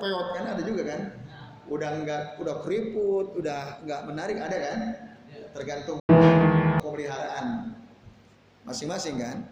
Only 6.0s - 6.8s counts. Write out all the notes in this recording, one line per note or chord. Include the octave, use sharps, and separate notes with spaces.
D#2 D#3 E3 G#3
D#2 D#3 G#3